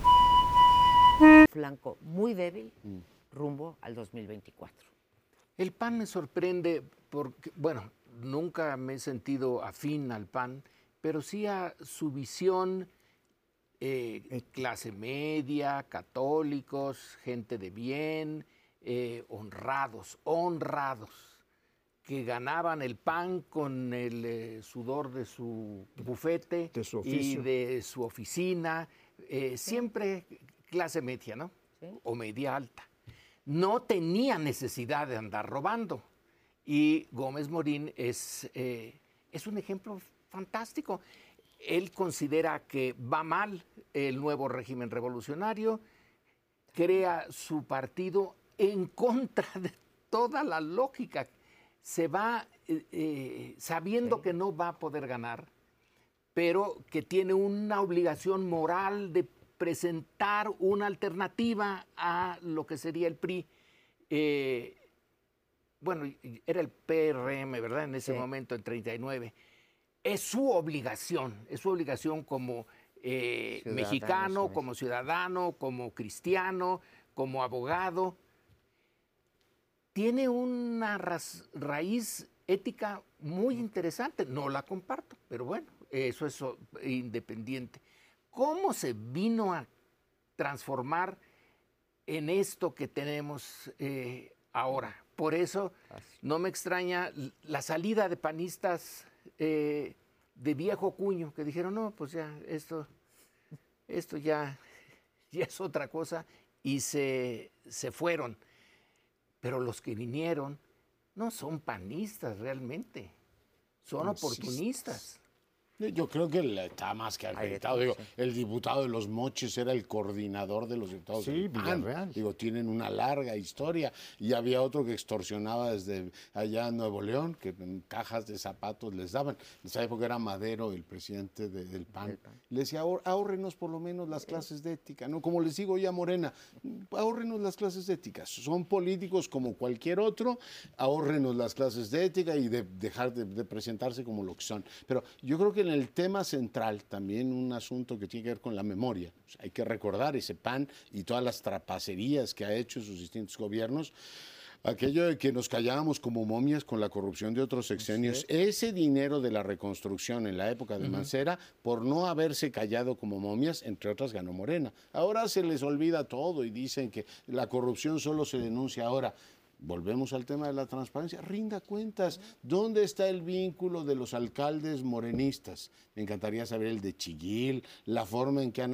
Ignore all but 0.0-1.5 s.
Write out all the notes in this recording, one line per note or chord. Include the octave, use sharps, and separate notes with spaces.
B5
B5
D#4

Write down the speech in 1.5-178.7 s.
flanco muy débil rumbo al 2024. El PAN me sorprende porque, bueno, nunca me he sentido afín al PAN, pero sí a su visión eh, clase media, católicos, gente de bien, eh, honrados, honrados, que ganaban el pan con el eh, sudor de su bufete De su y de su oficina, eh, siempre clase media, ¿no? Sí. O media alta. No tenía necesidad de andar robando. Y Gómez Morín es, eh, es un ejemplo fantástico. Él considera que va mal el nuevo régimen revolucionario, crea su partido en contra de toda la lógica. Se va eh, eh, sabiendo que no va a poder ganar, pero que tiene una obligación moral de presentar una alternativa a lo que sería el PRI. Eh, bueno, era el PRM, ¿verdad? En ese Sí. momento, en 39. Es su obligación, es su obligación como mexicano, como ciudadano, como cristiano, como abogado. Tiene una raíz ética muy interesante. No la comparto, pero bueno, eso es independiente. ¿Cómo se vino a transformar en esto que tenemos eh, ahora? Por eso no me extraña la salida de panistas eh, de viejo cuño que dijeron, no, pues ya, esto, esto ya, ya es otra cosa y se, se fueron. Pero los que vinieron no son panistas realmente, son oportunistas. Yo creo que está más que acreditado. Digo, sí. el diputado de los Mochis era el coordinador de los diputados Sí. Villarreal. Digo, tienen una larga historia. Y había otro que extorsionaba desde allá en Nuevo León, que en cajas de zapatos les daban. En esa época era Madero el presidente de- del PAN. Le decía, "Ahor- ahórrenos por lo menos las clases de ética. ¿no? Como les digo ya a Morena, ahórrenos las clases de ética. Son políticos como cualquier otro, ahórrenos las clases de ética y de dejar de, de presentarse como lo que son. Pero yo creo que en el tema central, también un asunto que tiene que ver con la memoria. O sea, hay que recordar ese PAN y todas las trapacerías que ha hecho sus distintos gobiernos. Aquello de que nos callábamos como momias con la corrupción de otros sexenios, ese dinero de la reconstrucción en la época de Mancera, por no haberse callado como momias, entre otras ganó Morena. Ahora se les olvida todo y dicen que la corrupción solo se denuncia ahora. Volvemos al tema de la transparencia. Rinda cuentas. ¿Dónde está el vínculo de los alcaldes morenistas? Me encantaría saber el de Chiguil, la forma en que han